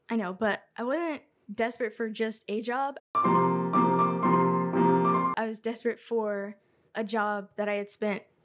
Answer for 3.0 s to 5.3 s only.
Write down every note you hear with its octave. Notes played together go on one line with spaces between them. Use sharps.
D6
C3 F3 A#3 C6
C3 F3 A#3 D6
D6
C3 F3 A#3 C6
C3 F3 A#3
D6
C6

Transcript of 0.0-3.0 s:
I know, but I wasn't desperate for just a job.